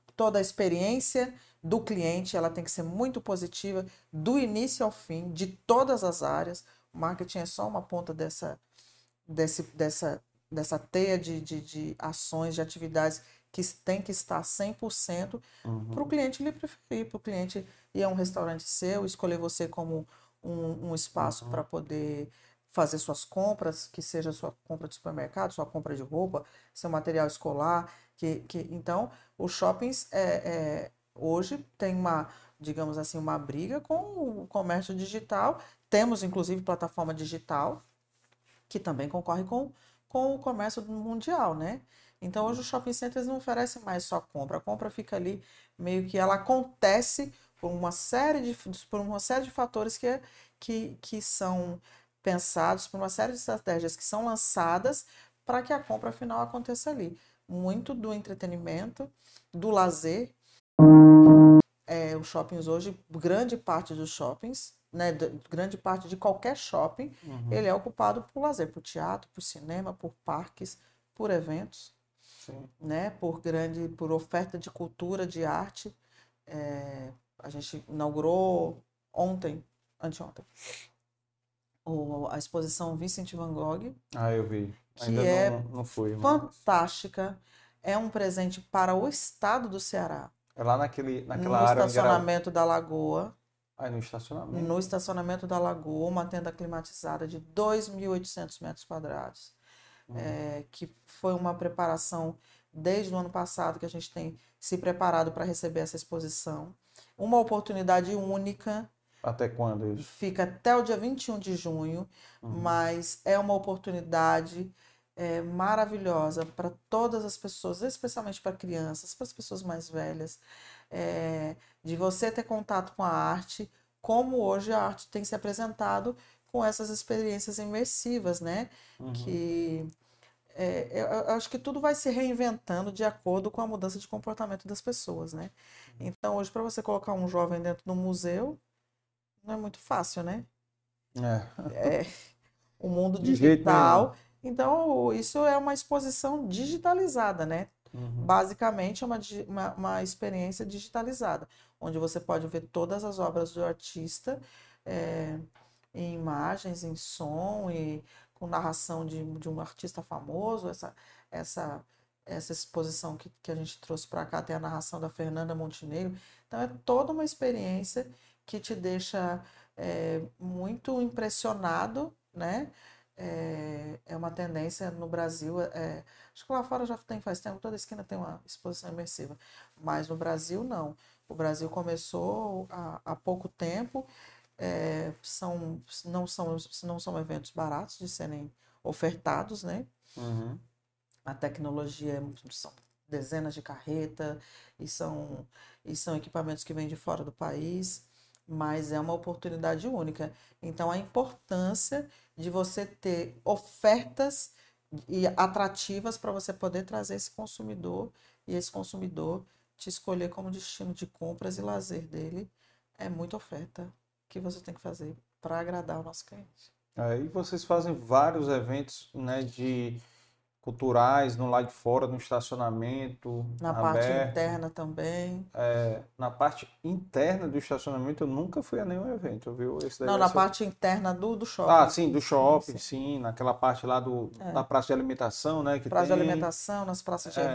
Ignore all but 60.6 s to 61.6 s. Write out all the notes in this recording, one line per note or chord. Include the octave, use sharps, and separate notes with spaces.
D#3
D#3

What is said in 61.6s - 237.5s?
É, os shoppings hoje, grande parte dos shoppings, né, grande parte de qualquer shopping, uhum. ele é ocupado por lazer, por teatro, por cinema, por parques, por eventos, Sim. né, por grande, por oferta de cultura, de arte. É, a gente inaugurou ontem, anteontem, o, a exposição Vincent Van Gogh. Ah, eu vi. Ainda que é não, não fui, mas... fantástica. É um presente para o estado do Ceará. É lá naquele, naquela no área. No estacionamento da Lagoa. Ah, no estacionamento? No estacionamento da Lagoa, uma tenda climatizada de 2.800 metros quadrados. uhum. é, que foi uma preparação desde o ano passado que a gente tem se preparado para receber essa exposição. Uma oportunidade única. Até quando isso? Fica até o dia 21 de junho, uhum. mas é uma oportunidade é, maravilhosa para todas as pessoas, especialmente para crianças, para as pessoas mais velhas, é, de você ter contato com a arte, como hoje a arte tem se apresentado com essas experiências imersivas, né? Uhum. Que é, eu, eu, acho que tudo vai se reinventando de acordo com a mudança de comportamento das pessoas, né? Então, hoje, para você colocar um jovem dentro do museu, não é muito fácil, né? É. é o mundo digital. Então, isso é uma exposição digitalizada, né? Uhum. Basicamente, é uma, uma, uma, experiência digitalizada, onde você pode ver todas as obras do artista é, em imagens, em som e com narração de, de um artista famoso. Essa, essa, essa exposição que, que a gente trouxe para cá tem a narração da Fernanda Montenegro. Então, é toda uma experiência que te deixa é, muito impressionado, né? É, é uma tendência no Brasil. É, acho que lá fora já tem faz tempo, toda esquina tem uma exposição imersiva. Mas no Brasil, não. O Brasil começou há, há pouco tempo. É, são, não, são, não são eventos baratos de serem ofertados, né? Uhum. A tecnologia é, são dezenas de carreta e são, e são equipamentos que vêm de fora do país mas é uma oportunidade única. Então, a importância de você ter ofertas e atrativas para você poder trazer esse consumidor e esse consumidor te escolher como destino de compras e lazer dele é muita oferta que você tem que fazer para agradar o nosso cliente. É, e vocês fazem vários eventos né, de culturais no lado de fora, no estacionamento. Na aberto. parte interna também. É, na parte interna do estacionamento eu nunca fui a nenhum evento, viu? Não, na ser... parte interna do, do shopping. Ah, sim, do shopping, sim, sim naquela parte lá do, é. da praça de alimentação, né? Que praça tem... de alimentação, nas praças de é.